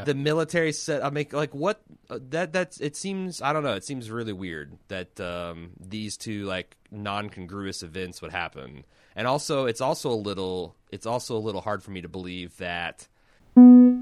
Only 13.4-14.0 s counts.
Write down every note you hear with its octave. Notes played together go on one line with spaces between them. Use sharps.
B3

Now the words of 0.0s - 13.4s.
the military set? I mean, like what? Uh, that that's it seems. I don't know. It seems really weird that um, these two like non-congruous events would happen, and also it's also a little. It's also a little hard for me to believe that